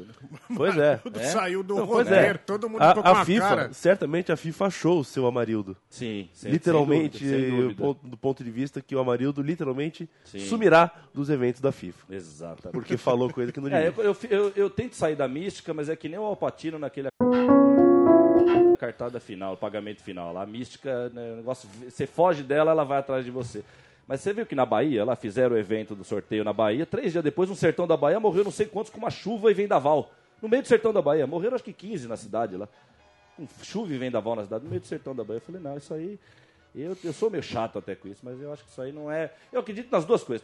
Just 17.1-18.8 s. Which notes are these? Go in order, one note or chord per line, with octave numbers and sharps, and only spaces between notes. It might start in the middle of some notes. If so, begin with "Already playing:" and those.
B3
C#4
F4
E4
F4
F4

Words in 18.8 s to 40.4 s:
cartada final, o pagamento final. lá. A mística, né, o negócio, você foge dela, ela vai atrás de você. Mas você viu que na Bahia, lá fizeram o evento do sorteio na Bahia, três dias depois, um sertão da Bahia morreu não sei quantos com uma chuva e vendaval. No meio do sertão da Bahia. Morreram acho que 15 na cidade lá. Com chuva e vendaval na cidade, no meio do sertão da Bahia. Eu falei, não, isso aí. Eu, eu sou meio chato até com isso, mas eu acho que isso aí não é. Eu acredito nas duas coisas.